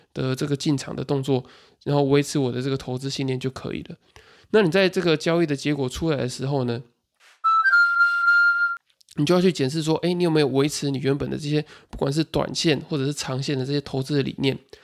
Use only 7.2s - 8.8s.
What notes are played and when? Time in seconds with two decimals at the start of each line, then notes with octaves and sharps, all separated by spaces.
7.44 E6
7.64 G6
7.72 F6
7.99 F6
8.26 F6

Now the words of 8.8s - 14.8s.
你就要去检视说，哎，你有没有维持你原本的这些不管是短线或者是长线的这些投资的理念？